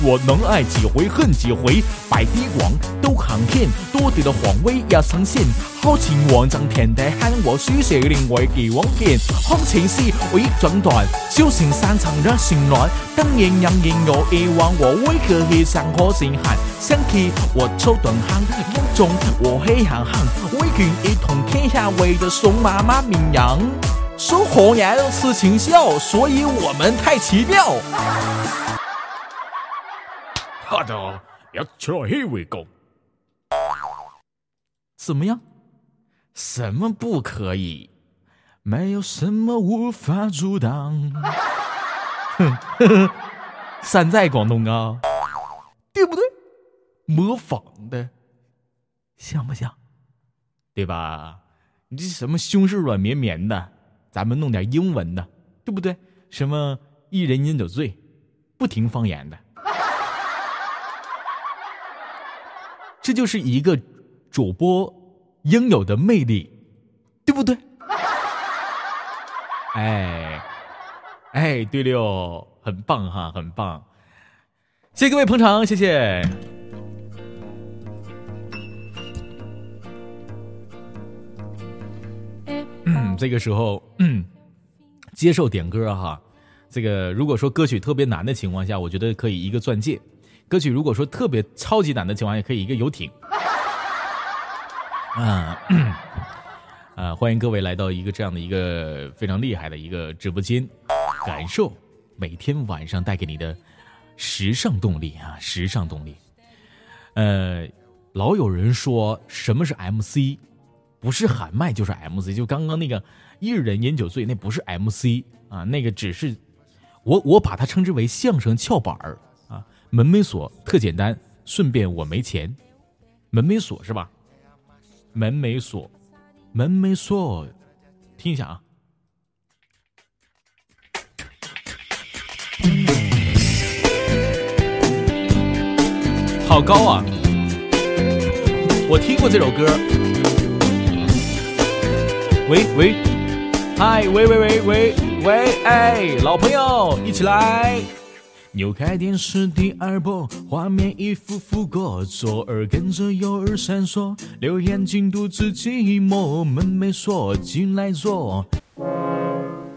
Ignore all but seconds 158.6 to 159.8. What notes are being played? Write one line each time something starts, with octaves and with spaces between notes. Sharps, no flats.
C#3 E3 F3 G#3 C#4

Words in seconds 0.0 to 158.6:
我能爱几回恨几回？百帝王都行天，多地的皇位也呈现。好情王赠天地喊我书写另外寄往前，好情丝我一转断，修行山长热心暖。当年让人有遗忘，我为何去上可心寒？想起我抽短行，梦中我黑行行，为君一统天下，为着熊妈妈名扬。说红颜痴情笑，所以我们太奇妙。好的，一出去为公。怎么样？什么不可以？没有什么无法阻挡。哼呵呵，山寨广东啊，对不对？模仿的，像不像？对吧？你这什么胸是软绵绵的，咱们弄点英文的，对不对？什么一人饮酒醉，不停方言的，这就是一个主播应有的魅力，对不对？哎，哎，对了，很棒哈，很棒！谢谢各位捧场，谢谢。嗯，这个时候，嗯，接受点歌哈。这个如果说歌曲特别难的情况下，我觉得可以一个钻戒；歌曲如果说特别超级难的情况下，可以一个游艇。啊，啊，欢迎各位来到一个这样的一个非常厉害的一个直播间，感受每天晚上带给你的时尚动力啊，时尚动力。呃，老有人说什么是 MC，不是喊麦就是 MC，就刚刚那个 一人饮酒醉，那不是 MC 啊，那个只是 我我把它称之为相声翘板儿啊，门没锁，特简单，顺便我没钱，门没锁是吧？门没锁，门没锁，听一下啊。好高啊！我听过这首歌。喂喂，嗨，喂喂喂喂喂，哎，老朋友，一起来！扭开电视第二播，画面一幅幅过，左耳跟着右耳闪烁，留眼睛独自寂寞，门没锁，进来坐，